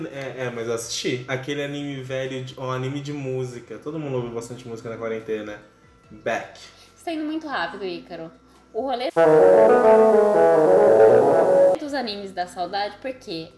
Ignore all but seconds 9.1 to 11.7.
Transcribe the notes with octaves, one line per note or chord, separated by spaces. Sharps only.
E3
D#3
F#3
A3
B3
A3
A3
G#3
E3
D#3
F#3
G#3
A2
A2
B2
C#3
E3
F#3